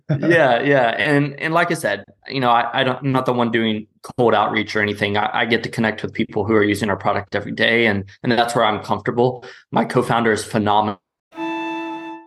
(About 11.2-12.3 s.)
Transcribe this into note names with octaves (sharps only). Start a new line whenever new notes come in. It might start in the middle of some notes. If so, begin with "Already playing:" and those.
E4 A5